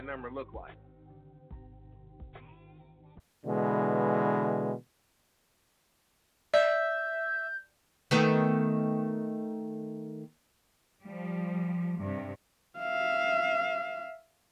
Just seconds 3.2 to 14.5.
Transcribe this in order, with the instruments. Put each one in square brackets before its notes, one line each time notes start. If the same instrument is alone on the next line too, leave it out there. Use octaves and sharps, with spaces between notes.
[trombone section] B2 D3 E3 G#3
[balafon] D5 [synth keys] E5 [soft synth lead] G6
[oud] D#3 A3 B3
[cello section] F3 G3
G2 C3
[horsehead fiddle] E5 F5